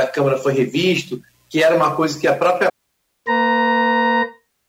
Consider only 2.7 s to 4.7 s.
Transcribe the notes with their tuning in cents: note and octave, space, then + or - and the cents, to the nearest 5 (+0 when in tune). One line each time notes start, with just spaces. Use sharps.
A#3 -20 B4 +35 A#5 +0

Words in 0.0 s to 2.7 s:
a Câmara foi revisto, que era uma coisa que a própria